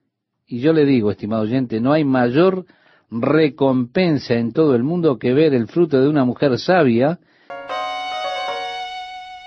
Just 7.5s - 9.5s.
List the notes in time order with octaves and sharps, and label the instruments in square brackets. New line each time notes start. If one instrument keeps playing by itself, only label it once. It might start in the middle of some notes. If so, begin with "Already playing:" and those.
Already playing: [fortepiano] A#4 C#5 F5
[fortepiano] C5 D#5 [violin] F#5
[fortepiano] D#5
C#5
C5
A#4 C#5